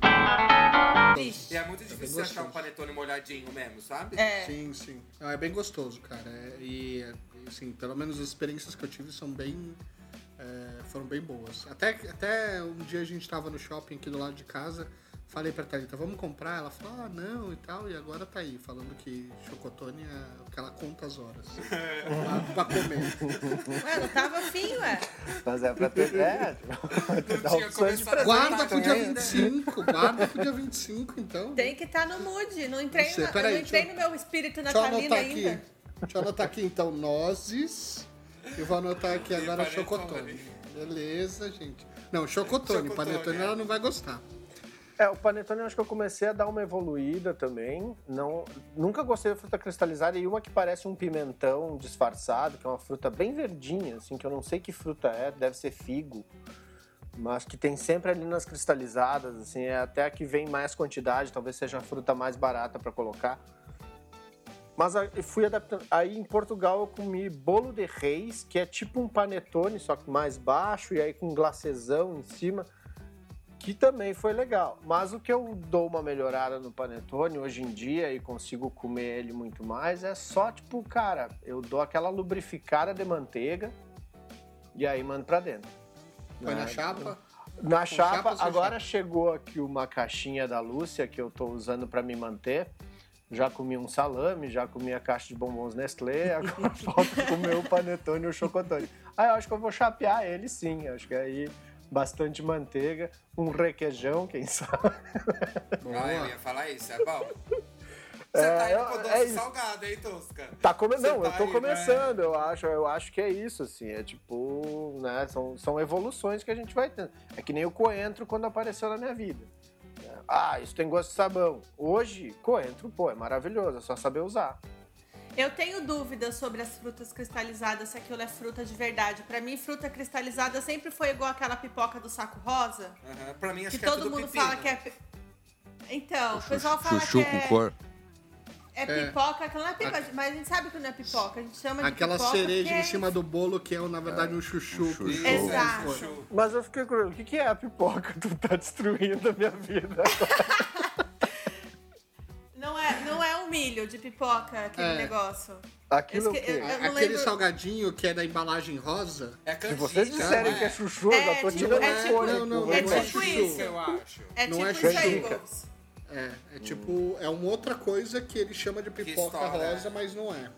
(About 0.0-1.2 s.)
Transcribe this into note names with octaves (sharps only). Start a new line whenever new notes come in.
E2 A2 D3 G#3 E4 G5
G#3 B3
A3
D#2 B3 C#4 A4 D#5
B3 C#4 D4 F4
G2 D3 G3 A#4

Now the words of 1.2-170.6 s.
triste. E é muito bem difícil você achar um panetone molhadinho mesmo, sabe? É. Sim, sim. Não, é bem gostoso, cara. É- e, assim, pelo menos as experiências que eu tive são bem. é, foram bem boas. Até, até um dia a gente tava no shopping aqui do lado de casa, falei pra Thalita, vamos comprar? Ela falou, ah, não e tal, e agora tá aí, falando que chocotone é o que ela conta as horas pra, pra comer. Ué, não tava afim, ué. Mas é pra ter. É, pra dar tinha opções de começado Guarda pro dia também, né? 25, guarda pro dia 25, então. Tem que estar no mood. Não entrei, Você- na- eu peraí, não entrei deixa no meu espírito natalino anotar ainda. aqui. Deixa eu anotar aqui então, nozes. Eu vou anotar aqui agora chocotone. Beleza, gente. Não, chocotone. Chocotone, Panetone é. ela não vai gostar. É, o panetone eu acho que eu comecei a dar uma evoluída também. Não, nunca gostei da fruta cristalizada e uma que parece um pimentão disfarçado, que é uma fruta bem verdinha, assim, que eu não sei que fruta é, deve ser figo. Mas que tem sempre ali nas cristalizadas, assim, é até a que vem mais quantidade, talvez seja a fruta mais barata para colocar. Mas fui adaptando. Aí em Portugal eu comi bolo de reis, que é tipo um panetone, só que mais baixo, e aí com glacezão em cima que também foi legal. Mas o que eu dou uma melhorada no panetone hoje em dia e consigo comer ele muito mais é só tipo, cara, eu dou aquela lubrificada de manteiga e aí mando pra dentro. Põe né? na chapa. Na chapa chapa, agora chegou aqui uma caixinha da Lúcia que eu tô usando para me manter. Já comi um salame, já comi a caixa de bombons Nestlé, agora falta comer o panetone e o chocotone. Ah, eu acho que eu vou chapear ele sim, acho que aí bastante manteiga, um requeijão, quem sabe. Ah, eu ia falar isso, é bom. Você É, tá indo pro é doce isso. salgado, hein, Tosca? Tá come... Você Não, tá eu tô aí, começando, eu acho, eu acho que é isso, assim, é tipo, né, são, são evoluções que a gente vai tendo. É que nem o coentro quando apareceu na minha vida. Ah, isso tem gosto de sabão. Hoje, coentro, pô, é maravilhoso, é só saber usar. Eu tenho dúvidas sobre as frutas cristalizadas, se aquilo é fruta de verdade. Pra mim, fruta cristalizada sempre foi igual aquela pipoca do saco rosa. Aham, Pra mim, acho que que, é todo mundo pepino. fala que é. Então, o pessoal fala Chuchu que com é, cor. é pipoca, que não é pipoca, mas a gente sabe que não é pipoca, a gente chama de Aquela pipoca cereja porque em cima do bolo que é, na verdade, um chuchu. um chuchu. Exato. Chuchu. Mas eu fiquei curioso, o que que é a pipoca? Tu tá destruindo a minha vida. Não é, não é um milho de pipoca, aquele É. negócio. Aquilo é esque- quê? eu- eu- não Aquele lembro- salgadinho que é da embalagem rosa. É Se canjica, vocês disserem não que é chuchu, eu já tô É, tipo- tirando é tipo- não, não, pô, é tipo chuchu. isso. eu acho. É Não tipo é isso aí. É, é tipo, é uma outra coisa que ele chama de pipoca história, rosa, é. mas não é.